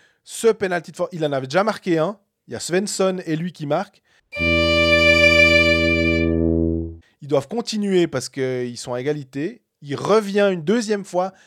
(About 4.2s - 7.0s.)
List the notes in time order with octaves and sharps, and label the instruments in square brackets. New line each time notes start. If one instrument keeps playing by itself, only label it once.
[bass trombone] E2 [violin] D5 D7